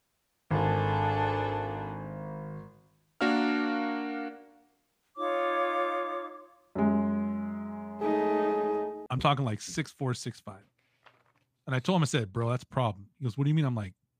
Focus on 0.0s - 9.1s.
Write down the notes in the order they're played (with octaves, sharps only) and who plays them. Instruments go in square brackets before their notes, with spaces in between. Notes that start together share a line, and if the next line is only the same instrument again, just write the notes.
[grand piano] G#1 [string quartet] D4 G#4 A4
[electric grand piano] A#3 D4 F#4 A#4 F5 F6
[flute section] D#4 F4 C#5 D6
[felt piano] F#2 G#3
[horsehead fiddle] A3 D#4 [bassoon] G#4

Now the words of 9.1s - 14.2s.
I'm talking like six four, six five. And I told him, I said, bro, that's a problem. He goes, What do you mean? I'm like,